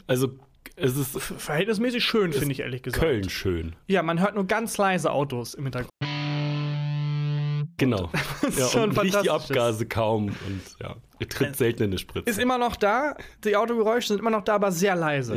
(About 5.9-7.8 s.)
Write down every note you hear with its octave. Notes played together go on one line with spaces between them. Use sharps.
D3 B5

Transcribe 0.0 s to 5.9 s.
Also es ist Verhältnismäßig schön, finde ich ehrlich gesagt. Köln schön. Ja, man hört nur ganz leise Autos im Hintergrund.